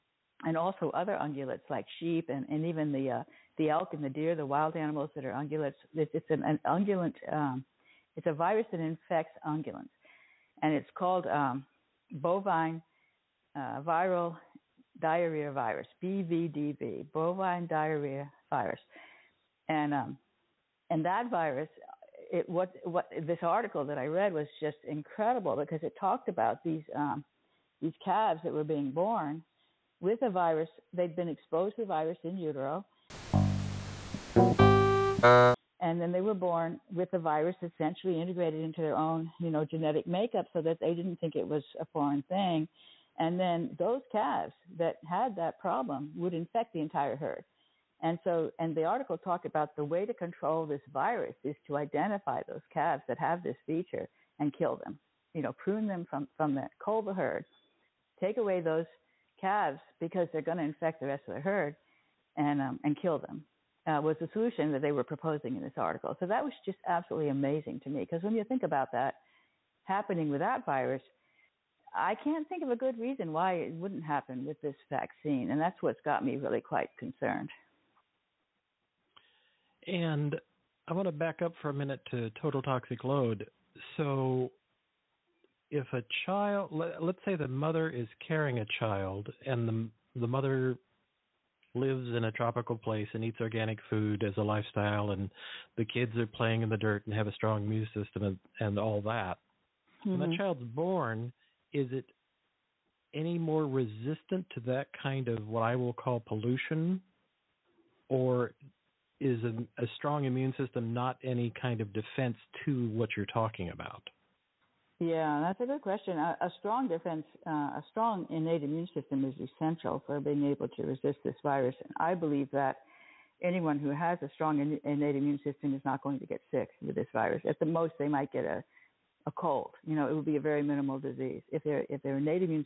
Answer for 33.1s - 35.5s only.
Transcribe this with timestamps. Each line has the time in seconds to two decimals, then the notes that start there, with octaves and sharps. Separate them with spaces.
33.34 G1
34.36 A#2 F#3 B3
34.59 G#1 C4 G4
35.23 B2